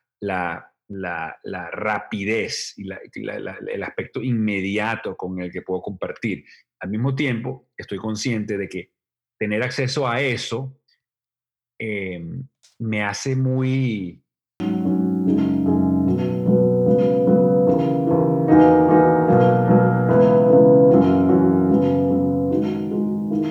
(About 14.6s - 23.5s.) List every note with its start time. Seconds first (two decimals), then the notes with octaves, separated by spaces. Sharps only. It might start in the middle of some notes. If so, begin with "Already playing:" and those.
Already playing: G#2 F#3 C#4 F#4
14.85 G#2 F#3 C#4 F#4
15.26 F#2 C#3 G#3 D#4 G#4
15.66 F#2 C#3 G#3 D#4 G#4
16.05 B2 F#3 B3
16.46 B2 F#3 B3
16.86 C#2 C#3 F#3 B3
17.27 C#2 C#3 F#3 B3
17.67 D#2 C#3 E3
18.07 D#2 C#3 E3
18.48 E2 D#3 A#3 D#4 F#4
18.88 E2 D#3 A#3 D#4 F#4
19.28 B2 F#3 A#3
19.68 B2 F#3 A#3
20.09 C#2 C#3 E3 B3 E4
20.48 C#2 C#3 E3 B3 E4
20.90 F#2 E3 A#3 C#4 F#4
21.29 F#2 E3 A#3 C#4 F#4
21.69 F#2 C#3 F#3 B3
22.10 F#2 C#3 F#3 B3
22.51 D#3 G#3 D#4 F#4
22.91 D#3 G#3 D#4 F#4
23.30 D#3 A#3 E4